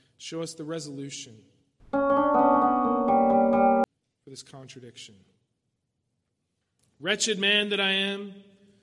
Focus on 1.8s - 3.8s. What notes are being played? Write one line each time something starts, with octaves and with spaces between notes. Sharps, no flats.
C#4
C#4
D4
B3 C#4
C#4
B3
A#3
G3
G3
G3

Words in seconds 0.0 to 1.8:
show us the resolution